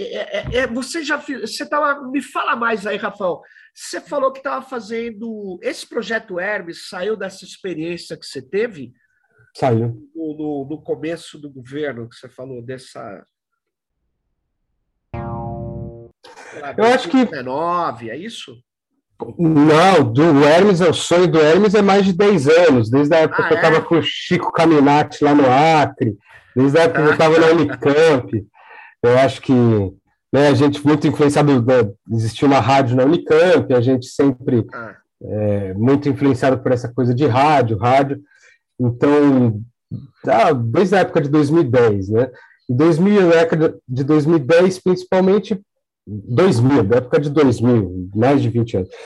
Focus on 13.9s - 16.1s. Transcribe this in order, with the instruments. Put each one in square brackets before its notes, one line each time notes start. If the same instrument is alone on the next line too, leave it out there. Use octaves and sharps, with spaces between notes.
[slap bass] D1 C2 [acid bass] A#2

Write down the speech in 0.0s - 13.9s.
É, é, é, você já Você tava. Me fala mais aí, Rafael. Você falou que estava fazendo. Esse projeto Hermes saiu dessa experiência que você teve? Saiu. No, no, no começo do governo, que você falou, dessa.